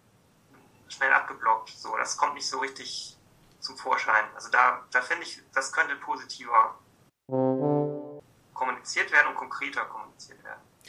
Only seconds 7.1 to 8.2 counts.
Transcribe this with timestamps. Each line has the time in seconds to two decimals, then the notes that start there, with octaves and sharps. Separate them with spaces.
7.31 C3
7.60 D3